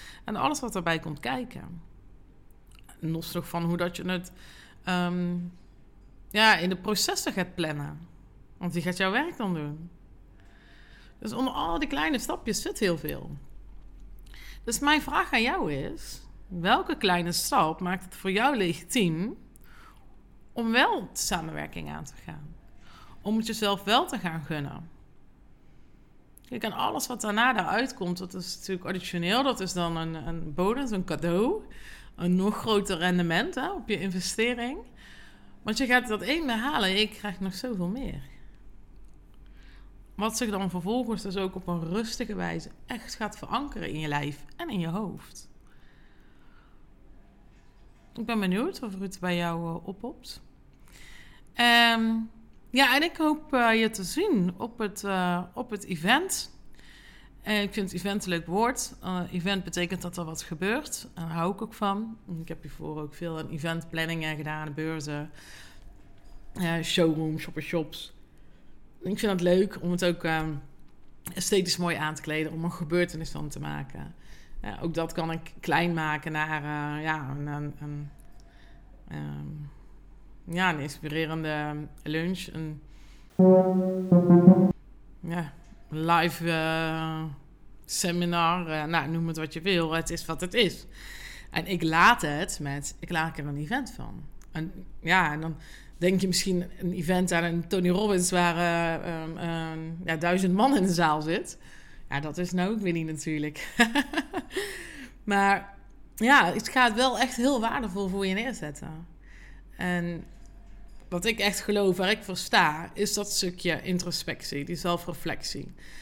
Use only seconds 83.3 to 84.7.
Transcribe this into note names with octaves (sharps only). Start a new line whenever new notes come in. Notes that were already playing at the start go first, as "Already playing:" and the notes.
F#3
F3
F3
F#3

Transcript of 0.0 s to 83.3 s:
en alles wat erbij komt kijken? Los toch van hoe dat je het um, ja, in de processen gaat plannen. Want die gaat jouw werk dan doen. Dus onder al die kleine stapjes zit heel veel. Dus mijn vraag aan jou is: welke kleine stap maakt het voor jou legitiem om wel samenwerking aan te gaan? Om het jezelf wel te gaan gunnen. Kijk, en alles wat daarna daaruit komt, dat is natuurlijk additioneel. Dat is dan een, een bonus, een cadeau een nog groter rendement op je investering. Want je gaat dat één behalen en je krijgt nog zoveel meer. Wat zich dan vervolgens dus ook op een rustige wijze echt gaat verankeren in je lijf en in je hoofd. Ik ben benieuwd of het bij jou uh, oppopt. Um, ja, en ik hoop uh, je te zien op het, uh, op het event en ik vind event een leuk woord. Uh, event betekent dat er wat gebeurt. En daar hou ik ook van. Ik heb hiervoor ook veel aan eventplanningen gedaan, beurzen, uh, showrooms, shoppershops. Ik vind het leuk om het ook uh, esthetisch mooi aan te kleden, om een gebeurtenis van te maken. ook dat kan ik klein maken naar ja, een ehm, ja, een inspirerende lunch. Een